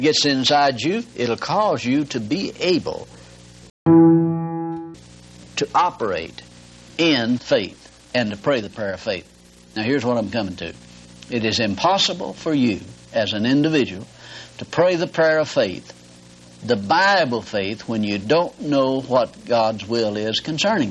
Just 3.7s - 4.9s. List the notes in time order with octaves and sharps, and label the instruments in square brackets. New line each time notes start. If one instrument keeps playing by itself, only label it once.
[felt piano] E3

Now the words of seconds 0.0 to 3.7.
gets inside you, it'll cause you to be able